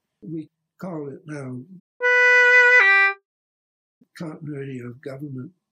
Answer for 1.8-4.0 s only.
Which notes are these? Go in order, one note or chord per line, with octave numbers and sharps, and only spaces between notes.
B4
G4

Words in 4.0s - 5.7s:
continuity of government